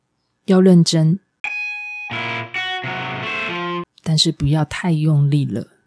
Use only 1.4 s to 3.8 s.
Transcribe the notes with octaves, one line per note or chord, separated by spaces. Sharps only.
G#5
A#2 E4
F#4
C3 F#3
A3 C5
F3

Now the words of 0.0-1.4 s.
要认真，